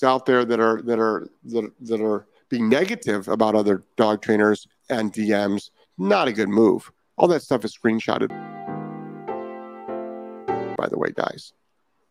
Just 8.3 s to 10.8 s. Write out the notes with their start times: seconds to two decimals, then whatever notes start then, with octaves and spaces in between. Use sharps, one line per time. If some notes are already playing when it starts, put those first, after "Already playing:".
Already playing: D#3 G#3 B3 F4 G4
8.67 D#3 G#3 B3
9.28 A3 C4 F4 G4 A4
9.88 A3 C4 F4
10.47 A#2 G3 A#3 C#4 F#4 G4 A4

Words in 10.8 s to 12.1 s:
by the way, guys.